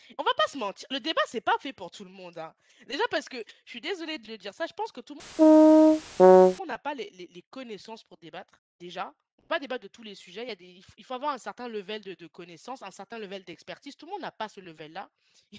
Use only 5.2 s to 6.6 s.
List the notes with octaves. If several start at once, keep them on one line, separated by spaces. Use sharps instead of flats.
D#4
F#3